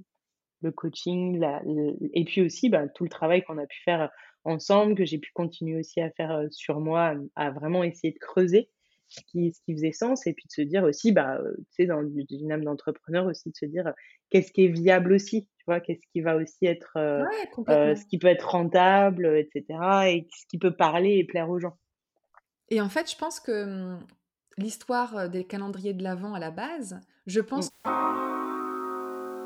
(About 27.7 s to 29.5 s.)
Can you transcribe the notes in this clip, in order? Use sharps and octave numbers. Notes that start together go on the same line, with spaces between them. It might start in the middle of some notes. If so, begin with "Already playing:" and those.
A3 C4 D#4 F#4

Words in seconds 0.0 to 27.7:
le coaching, la et puis aussi, bah, tout le travail qu'on a pu faire, ensemble, que j'ai pu continuer aussi à faire, heu, sur moi, à vraiment essayer de creuser ce qui ce qui faisait sens et puis de se dire aussi, bah, heu, tu sais, dans une âme d'entrepreneur aussi de se dire, «Qu'est-ce qui est viable aussi?» Tu vois? Qu'est-ce qui va aussi être, Ouais, heu, ce qui peut être rentable, heu, et ce qui peut parler et plaire aux gens. et en fait, je pense que, mmh, l'histoire, des calendriers de l'avent à la base, je pense Mmh.